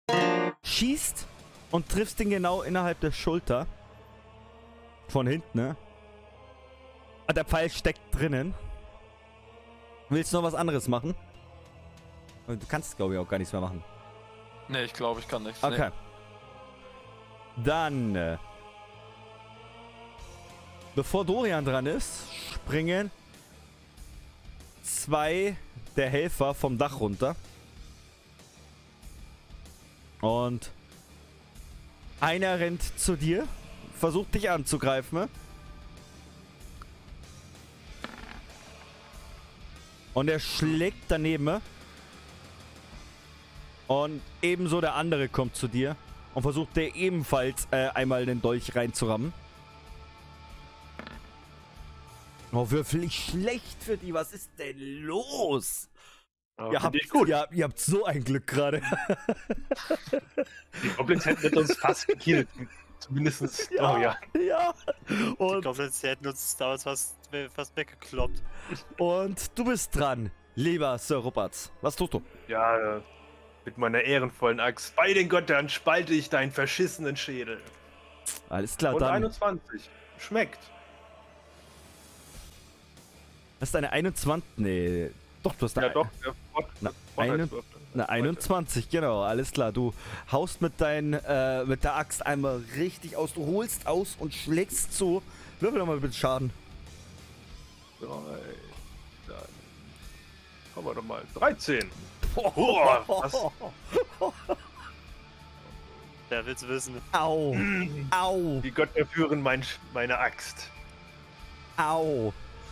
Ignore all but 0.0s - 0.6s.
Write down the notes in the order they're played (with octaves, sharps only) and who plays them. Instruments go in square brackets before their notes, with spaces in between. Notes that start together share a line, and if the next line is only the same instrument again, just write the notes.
[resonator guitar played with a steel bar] A#3
F3
F#3
D4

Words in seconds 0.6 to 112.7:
schießt und triffst ihn genau innerhalb der Schulter. Von hinten, ne? Ah, Der Pfeil steckt drinnen. Willst du noch was anderes machen? Du kannst, glaube ich, auch gar nichts mehr machen. Nee, ich glaube, ich kann nichts. Okay. Dann. Äh, bevor Dorian dran ist, springen zwei der Helfer vom Dach runter. Und einer rennt zu dir, versucht dich anzugreifen. Und er schlägt daneben. Und ebenso der andere kommt zu dir und versucht dir ebenfalls äh, einmal den Dolch reinzurammen. Oh, würfel ich schlecht für die. Was ist denn los? Aber Ihr habt, gut. ihr, ihr habt so ein Glück gerade. Die Goblins hätten mit uns fast gekillt. Zumindest Ja. Dorian. ja. Die Und, Goblins, die hätten uns damals fast, fast weggekloppt. und du bist dran, lieber Sir Rupertz. Was tust du? Ja, äh, mit meiner ehrenvollen Axt. Bei den Göttern spalte ich deinen verschissenen Schädel. Alles klar, Und dann. 21. Schmeckt. Das ist eine 21. Nee. Doch, du hast eine Ja, doch. Na, Vorteilswürfel. Eine 21, genau, alles klar. Du haust mit, dein, äh, mit der Axt einmal richtig aus. Du holst aus und schlägst zu. Würfel doch mal bitte Schaden. Drei, dann. Haben wir doch mal. 13. Boah, was? Wer will's wissen? Au. Au. Die Götter führen mein, meine Axt. Au.